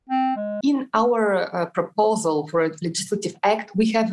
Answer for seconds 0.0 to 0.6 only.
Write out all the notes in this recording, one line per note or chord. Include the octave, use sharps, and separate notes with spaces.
C4
G#3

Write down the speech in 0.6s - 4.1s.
in our uh, proposal for a legislative act, we have